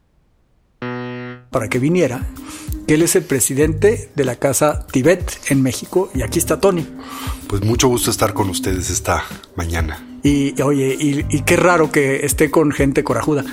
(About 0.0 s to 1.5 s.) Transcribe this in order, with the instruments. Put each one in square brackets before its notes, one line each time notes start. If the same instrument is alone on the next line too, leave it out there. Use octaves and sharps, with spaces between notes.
[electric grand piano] B2